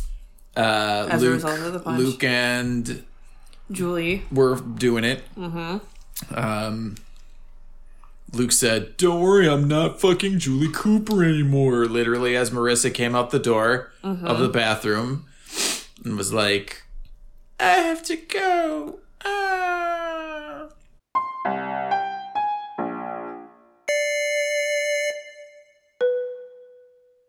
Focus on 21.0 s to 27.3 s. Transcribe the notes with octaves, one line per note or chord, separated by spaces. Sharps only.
C6
C2
G5
G#5
A#1
D5 C7 C#7
B4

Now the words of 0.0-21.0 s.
uh, As a Luke, result of the punch. Luke and Julie. were doing it. Mm-hmm. Um, Luke said, "Don't worry, I'm not fucking Julie Cooper anymore." Literally, as Marissa came out the door Mm-hmm. of the bathroom and was like, "I have to go." Ah.